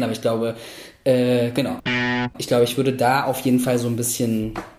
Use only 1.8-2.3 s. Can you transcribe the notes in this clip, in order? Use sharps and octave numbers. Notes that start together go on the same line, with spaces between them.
B2